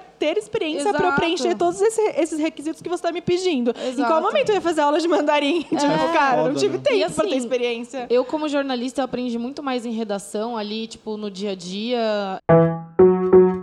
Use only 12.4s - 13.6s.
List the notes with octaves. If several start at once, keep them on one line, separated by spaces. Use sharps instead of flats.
E3
F#3
F#3